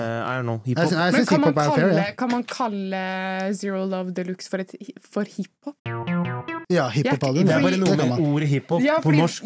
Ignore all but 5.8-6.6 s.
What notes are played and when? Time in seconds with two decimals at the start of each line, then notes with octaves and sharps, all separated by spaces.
5.86 A#2
6.07 F3
6.25 B2
6.48 E4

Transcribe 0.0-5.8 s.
Uh, I don't know. Hiphop. Men kan man, kalle, ja. kan man kalle Zero Love Deluxe for, et, for hiphop?